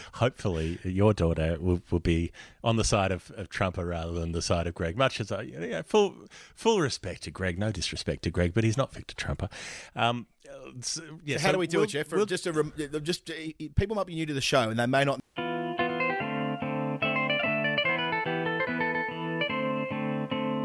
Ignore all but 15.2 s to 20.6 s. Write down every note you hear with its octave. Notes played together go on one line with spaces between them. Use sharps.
E3 B3 F4
E3 B3 F4
F4
C5
G4
D3 A3 C4 F5
D3 A3 C4
D3 A3 C4 E5
C5
D5
F5
D3 A3 C4 E5
D5
D5
E3 B3 C5
B4
A4
E3 B3 G4
A4
C5
E3 B3 B4
A4
A4
E3 B3
D5
D3 A3 C4 C5
D3 A3 C4
D3 A3 C4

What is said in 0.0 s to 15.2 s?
hopefully your daughter will, will be on the side of, of Trumper rather than the side of Greg. Much as I, you know, full, full respect to Greg, no disrespect to Greg, but he's not Victor Trumper. Um, so, yeah, so how do we do we'll, it, Geoff? We'll, just a, just people might be new to the show and they may not